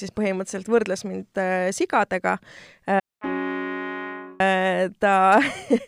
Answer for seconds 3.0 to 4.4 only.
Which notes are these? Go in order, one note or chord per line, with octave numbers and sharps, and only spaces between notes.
F#3 G#3 C#4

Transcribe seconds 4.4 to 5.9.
Ta